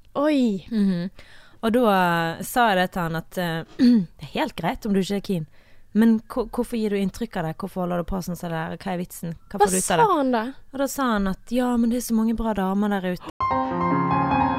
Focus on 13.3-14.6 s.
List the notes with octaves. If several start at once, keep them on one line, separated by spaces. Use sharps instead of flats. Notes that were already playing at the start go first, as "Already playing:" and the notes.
C6
C4 A#5
F3
C6
C#3
D#2 G#5
C4 G#5
A#5